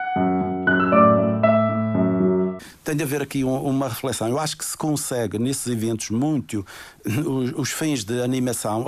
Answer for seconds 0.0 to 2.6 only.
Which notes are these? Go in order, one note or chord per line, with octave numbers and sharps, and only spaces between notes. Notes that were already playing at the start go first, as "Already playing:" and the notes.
Already playing: F#5 F#6
F#2
F#2
F#2 F#6
E6
A2 D5 D6
A2
A2 E5 E6
A2
F#2
F#3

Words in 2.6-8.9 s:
tem de haver aqui um, uma reflexão. Eu acho que se consegue nesses eventos muito os, os fins de animação.